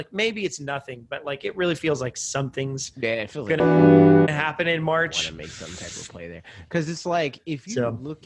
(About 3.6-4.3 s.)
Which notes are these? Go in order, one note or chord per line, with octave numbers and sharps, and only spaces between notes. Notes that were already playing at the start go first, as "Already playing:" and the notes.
Already playing: E3 B3 D4 F#4
G2